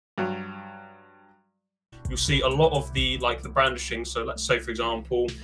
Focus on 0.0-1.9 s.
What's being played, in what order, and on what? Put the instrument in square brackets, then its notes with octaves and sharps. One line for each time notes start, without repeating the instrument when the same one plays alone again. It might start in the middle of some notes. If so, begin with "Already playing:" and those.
[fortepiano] G2 F#3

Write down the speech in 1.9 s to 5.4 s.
you'll see a lot of the like the brandishing. So let's say, for example,